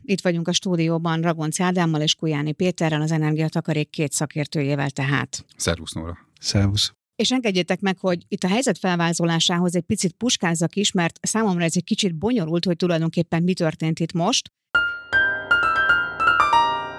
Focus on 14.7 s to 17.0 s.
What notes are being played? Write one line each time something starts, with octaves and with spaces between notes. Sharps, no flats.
F6
G6
F6
E6
G6
F6
E6
F6
D6
A#5